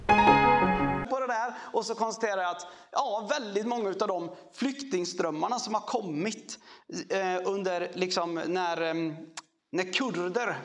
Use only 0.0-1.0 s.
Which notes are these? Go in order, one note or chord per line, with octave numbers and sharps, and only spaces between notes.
G#3 G#5
A#5
C#3 G#4 G#5
B3
F#3
C#3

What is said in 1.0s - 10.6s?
på det där. Och så konstaterade jag att ja, väldigt många av de flyktingströmmarna som har kommit eh, under, liksom, när, eh, när kurder